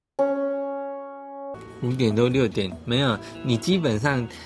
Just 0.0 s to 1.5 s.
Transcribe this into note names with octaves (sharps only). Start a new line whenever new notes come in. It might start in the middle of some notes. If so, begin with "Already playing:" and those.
C#4